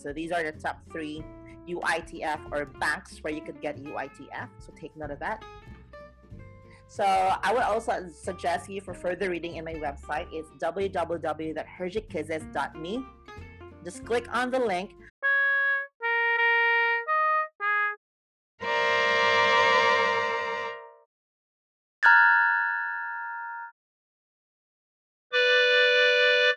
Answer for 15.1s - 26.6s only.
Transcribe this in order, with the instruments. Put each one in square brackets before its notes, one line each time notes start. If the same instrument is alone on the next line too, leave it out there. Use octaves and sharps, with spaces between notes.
[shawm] C#5
A#4
A#4
D#5
G#4
[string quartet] A#4 C5 D5 E5 A#5
[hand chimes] A#5 F6 F#6 G#6 A6
[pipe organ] B4 D5 D6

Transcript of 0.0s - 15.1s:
So, these are the top three UITF or banks where you could get UITF. So, take note of that. So I would also suggest you for further reading in my website is www.hershikisses.me just click on the link.